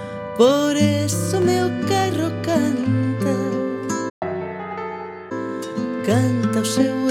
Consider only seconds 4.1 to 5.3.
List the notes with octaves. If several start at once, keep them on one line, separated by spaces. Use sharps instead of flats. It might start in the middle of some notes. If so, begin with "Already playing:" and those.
F#2 D#3 F#3 E5
A4
G#4
G#4
A4